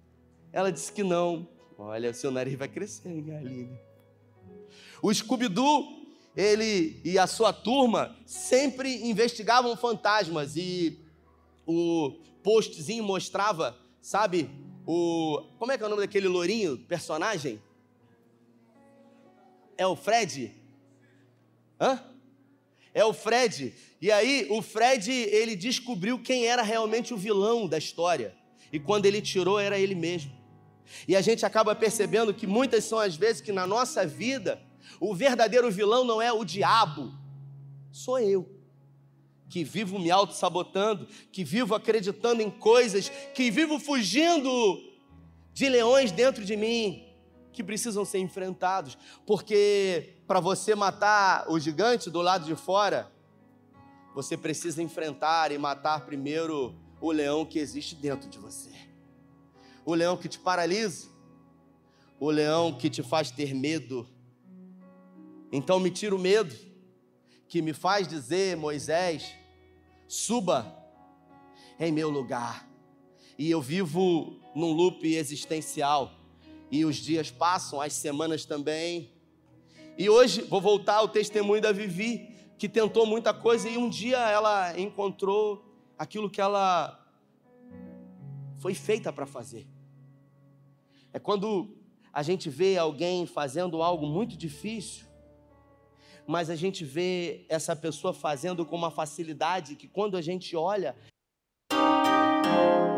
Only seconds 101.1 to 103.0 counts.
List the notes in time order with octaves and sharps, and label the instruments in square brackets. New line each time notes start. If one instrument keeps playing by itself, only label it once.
[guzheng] C#4 D#4 G4
G4 D#5 G5
[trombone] F3 [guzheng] G#3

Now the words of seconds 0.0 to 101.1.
Ela disse que não. Olha, seu nariz vai crescer, hein, Aline? O Scooby-Doo, ele e a sua turma sempre investigavam fantasmas e o postzinho mostrava, sabe, o. Como é que é o nome daquele lourinho, personagem? É o Fred? Hã? É o Fred. E aí, o Fred, ele descobriu quem era realmente o vilão da história. E quando ele tirou, era ele mesmo. E a gente acaba percebendo que muitas são as vezes que na nossa vida, o verdadeiro vilão não é o diabo, sou eu que vivo me auto-sabotando, que vivo acreditando em coisas, que vivo fugindo de leões dentro de mim, que precisam ser enfrentados, porque para você matar o gigante do lado de fora, você precisa enfrentar e matar primeiro o leão que existe dentro de você. O leão que te paralisa, o leão que te faz ter medo. Então me tira o medo, que me faz dizer, Moisés, suba em meu lugar. E eu vivo num loop existencial. E os dias passam, as semanas também. E hoje vou voltar ao testemunho da Vivi, que tentou muita coisa e um dia ela encontrou aquilo que ela foi feita para fazer. É quando a gente vê alguém fazendo algo muito difícil mas a gente vê essa pessoa fazendo com uma facilidade que quando a gente olha,